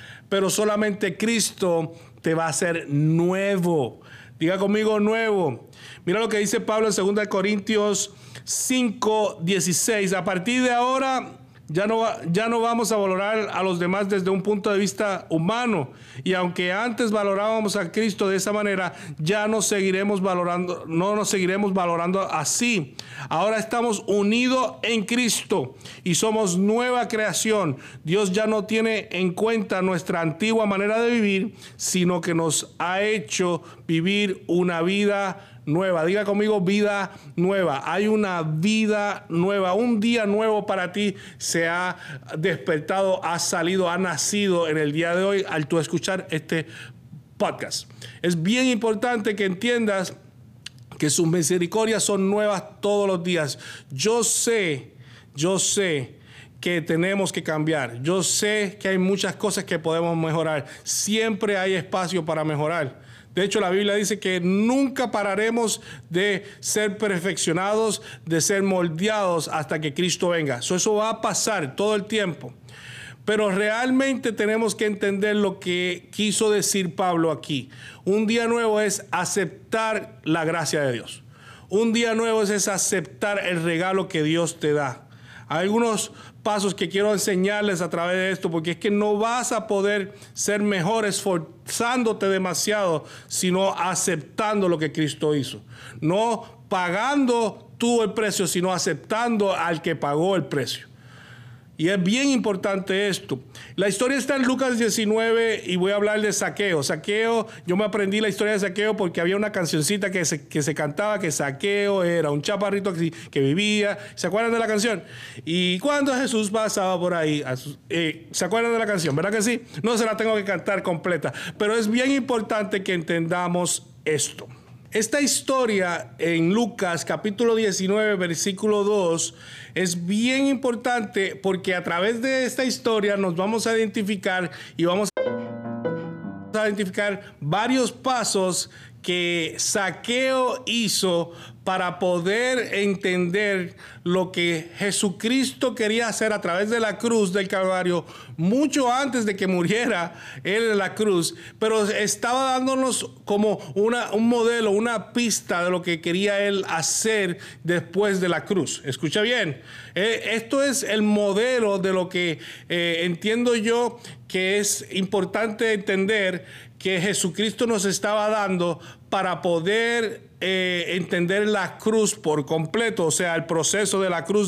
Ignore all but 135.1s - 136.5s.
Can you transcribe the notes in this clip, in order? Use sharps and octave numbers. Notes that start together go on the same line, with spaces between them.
C5
A#2 B4
A#2
A#2
E3 B4
E3
G2